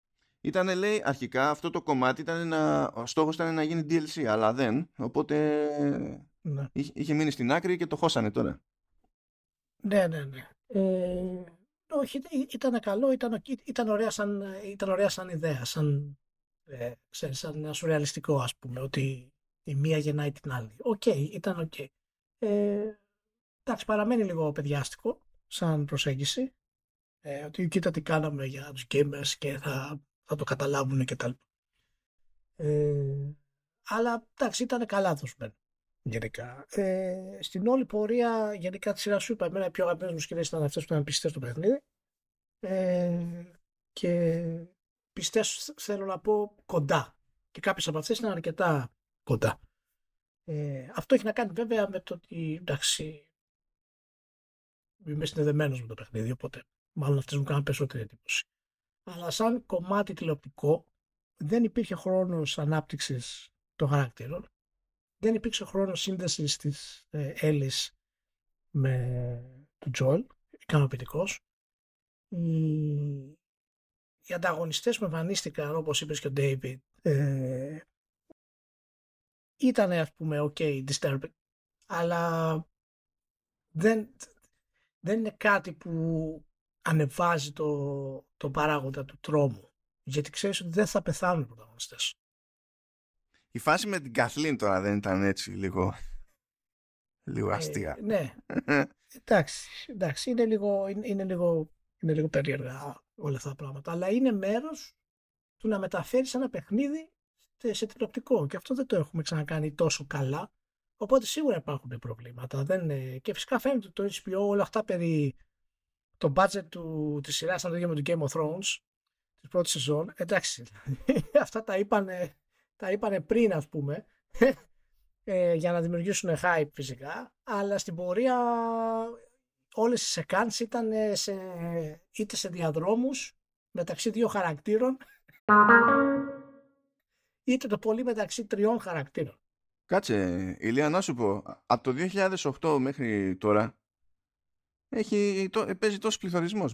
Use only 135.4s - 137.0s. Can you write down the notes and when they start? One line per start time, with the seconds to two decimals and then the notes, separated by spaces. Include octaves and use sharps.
135.49 G#3
135.69 A#3
135.88 C#4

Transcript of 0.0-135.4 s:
ήταν, λέει, αρχικά αυτό το κομμάτι ήταν να, ο στόχος ήταν να γίνει DLC, αλλά δεν. Οπότε ναι. είχε, είχε μείνει στην άκρη και το χώσανε τώρα. Ναι, ναι, ναι. Ε, όχι, ήταν καλό, ήταν, ήταν, ωραία σαν, ήταν ωραία σαν ιδέα, σαν, ε, ξέρεις, σαν ένα σουρεαλιστικό ας πούμε, ότι η μία γεννάει την άλλη. Οκ, ήταν OK. Okay. Ε, εντάξει, παραμένει λίγο παιδιάστικο σαν προσέγγιση. Ε, ότι κοίτα τι κάναμε για τους gamers και θα θα το καταλάβουν και τα λοιπά. Ε, αλλά εντάξει ήταν καλά δοσμένο γενικά. Ε, στην όλη πορεία γενικά τη σειρά σου είπα εμένα οι πιο αγαπημένες μου σκηνές ήταν αυτές που ήταν πιστές στο παιχνίδι ε, και πιστές θέλω να πω κοντά και κάποιες από αυτές ήταν αρκετά κοντά. Ε, αυτό έχει να κάνει βέβαια με το ότι εντάξει είμαι συνδεδεμένος με το παιχνίδι οπότε μάλλον αυτές μου κάνουν περισσότερη εντύπωση. Αλλά σαν κομμάτι τηλεοπτικό δεν υπήρχε χρόνος ανάπτυξης των χαρακτήρων. Δεν υπήρξε χρόνος σύνδεσης της ε, με του Τζολ ικανοποιητικός. Οι, οι ανταγωνιστές που εμφανίστηκαν όπως είπες και ο Ντέιβιτ ε, ήταν ας πούμε ok disturbing αλλά δεν, δεν είναι κάτι που ανεβάζει το, το παράγοντα του τρόμου. Γιατί ξέρεις ότι δεν θα πεθάνουν οι πρωταγωνιστές. Η φάση με την Καθλίν τώρα δεν ήταν έτσι λίγο, λίγο ε, αστεία. ναι. εντάξει, εντάξει είναι, λίγο, είναι, είναι, λίγο, είναι λίγο περίεργα όλα αυτά τα πράγματα. Αλλά είναι μέρος του να μεταφέρεις ένα παιχνίδι σε τηλεοπτικό. Και αυτό δεν το έχουμε ξανακάνει τόσο καλά. Οπότε σίγουρα υπάρχουν προβλήματα. Δεν, και φυσικά φαίνεται το HBO όλα αυτά περί το budget του, της σειράς ήταν το ίδιο με το Game of Thrones της πρώτης σεζόν. Εντάξει, αυτά τα είπανε, τα είπανε πριν ας πούμε ε, για να δημιουργήσουν hype φυσικά αλλά στην πορεία όλες οι σεκάνς ήταν σε, είτε σε διαδρόμους μεταξύ δύο χαρακτήρων